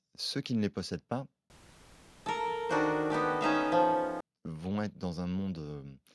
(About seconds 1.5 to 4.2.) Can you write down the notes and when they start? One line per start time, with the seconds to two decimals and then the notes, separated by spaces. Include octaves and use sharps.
2.26 A4 A#4
2.69 D#3 D4 F#4 C5
3.10 B3 F#4 G4 A4
3.41 C#4 D#4 E5 F5
3.72 F3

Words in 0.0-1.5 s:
Ceux qui ne les possèdent pas